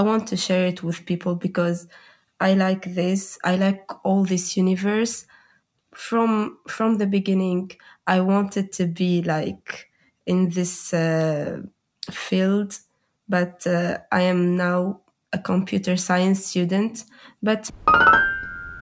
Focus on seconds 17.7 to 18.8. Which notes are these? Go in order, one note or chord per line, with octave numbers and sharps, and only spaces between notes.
D#6
F6
F#6
E6
G6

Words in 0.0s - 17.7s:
want to share it with people because I like this. I like all this universe. From from the beginning, I wanted to be like in this uh, field, but uh, I am now a computer science student. But